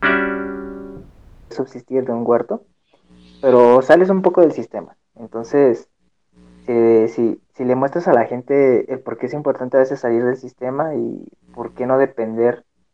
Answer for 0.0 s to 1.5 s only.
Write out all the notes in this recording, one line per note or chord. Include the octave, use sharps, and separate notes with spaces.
G3 C#4 D4 F#4 D5 E5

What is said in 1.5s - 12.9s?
subsistir de un huerto, pero sales un poco del sistema. Entonces, si, si, le muestras a la gente el por qué es importante a veces salir del sistema y por qué no depender